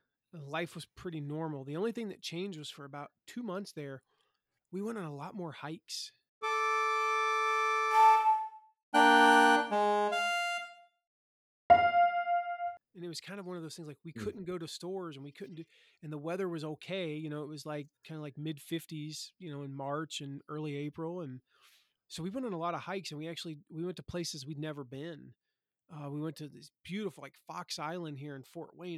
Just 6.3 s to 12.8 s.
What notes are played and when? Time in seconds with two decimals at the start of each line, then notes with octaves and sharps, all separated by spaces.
6.43 A4 D6
7.92 A5
8.94 A#3 D4 G5 F#6
9.71 G#3
10.12 F5
11.70 F5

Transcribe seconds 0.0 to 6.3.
life was pretty normal. The only thing that changed was for about two months there, we went on a lot more hikes.